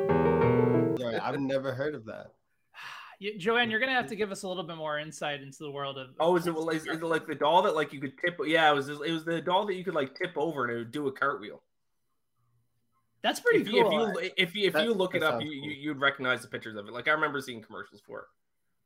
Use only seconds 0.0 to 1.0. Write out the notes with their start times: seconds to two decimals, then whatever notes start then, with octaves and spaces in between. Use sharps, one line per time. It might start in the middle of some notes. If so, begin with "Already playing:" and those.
Already playing: G4 C#5
0.09 E2 G#4
0.25 A#4
0.41 B2 A#4
0.58 A4
0.74 E4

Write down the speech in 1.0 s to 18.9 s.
sorry, I've never heard of that. Yeah, Joanne, you're gonna have to give us a little bit more insight into the world of. Oh, is it, is it like the doll that like you could tip? Yeah, it was. It was the doll that you could like tip over and it would do a cartwheel. That's pretty if you, cool. If you if you, if That- you look it up, you, cool. you you'd recognize the pictures of it. Like I remember seeing commercials for it.